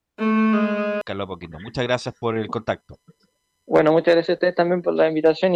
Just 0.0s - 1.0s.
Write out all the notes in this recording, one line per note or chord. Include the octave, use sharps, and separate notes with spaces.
A3
G#3